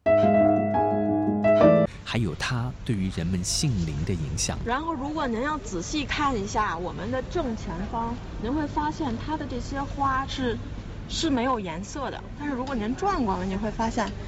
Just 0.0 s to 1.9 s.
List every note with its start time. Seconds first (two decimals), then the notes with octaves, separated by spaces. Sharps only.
0.06 G#2 E5
0.23 G#3 F5
0.34 E5
0.41 G#2 F5
0.57 G#3
0.74 G#2 G#5
0.91 G#3
1.09 G#2
1.27 G#3
1.43 G#2 E5
1.60 E3 A3 D5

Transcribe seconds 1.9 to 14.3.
还有它对于人们性灵的影响。然后，如果您要仔细看一下我们的正前方，您会发现它的这些花是是没有颜色的。但是如果您转过来，你会发现，